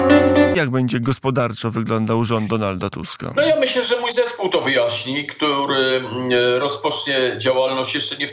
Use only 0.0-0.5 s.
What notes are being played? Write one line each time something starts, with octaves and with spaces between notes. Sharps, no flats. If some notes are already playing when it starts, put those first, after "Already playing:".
Already playing: F#2 F#3 C4
D4
D4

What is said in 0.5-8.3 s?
Jak będzie gospodarczo wyglądał rząd Donalda Tuska? No ja myślę, że mój zespół to wyjaśni, który mm, rozpocznie działalność jeszcze nie w